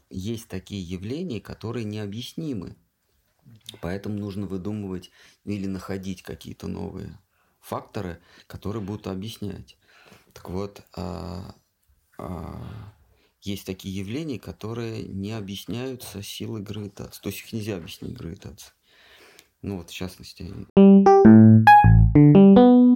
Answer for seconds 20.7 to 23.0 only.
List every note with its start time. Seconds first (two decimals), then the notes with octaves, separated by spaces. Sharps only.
20.77 G3
21.06 G4
21.25 A2
21.67 G#5
21.84 A1
22.15 D3
22.35 G3
22.56 B3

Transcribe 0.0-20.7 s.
есть такие явления, которые необъяснимы. Поэтому нужно выдумывать или находить какие-то новые факторы, которые будут объяснять. Так вот, а, а, есть такие явления, которые не объясняются силой гравитации. То есть их нельзя объяснить гравитацией. Ну вот, в частности,